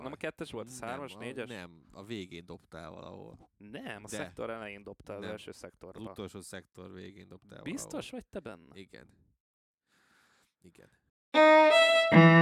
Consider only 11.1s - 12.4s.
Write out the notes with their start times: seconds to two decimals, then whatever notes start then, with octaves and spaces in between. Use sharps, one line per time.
11.34 D#4
11.73 E5
12.11 E3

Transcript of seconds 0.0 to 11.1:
Nem a kettes volt, a szármas, nem, négyes? A, nem, a végén dobtál valahol. Nem, a De. szektor elején dobta az Nem. első Az szektorba. utolsó szektor végén dobtál Biztos vagy te benne? valahol. Igen. Igen.